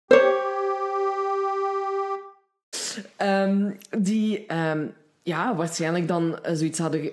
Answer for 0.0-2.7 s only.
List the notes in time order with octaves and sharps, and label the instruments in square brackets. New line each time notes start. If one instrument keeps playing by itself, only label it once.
[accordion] G4 [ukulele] C5 C#5